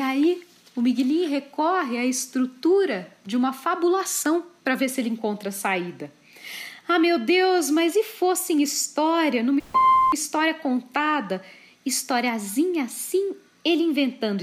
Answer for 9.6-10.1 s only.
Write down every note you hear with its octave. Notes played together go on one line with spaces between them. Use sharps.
C6